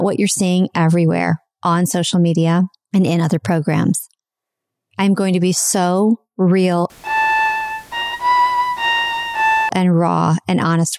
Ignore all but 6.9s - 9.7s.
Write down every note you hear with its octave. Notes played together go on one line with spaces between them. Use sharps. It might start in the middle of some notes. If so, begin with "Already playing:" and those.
A5
A#5
B5
A#5
A5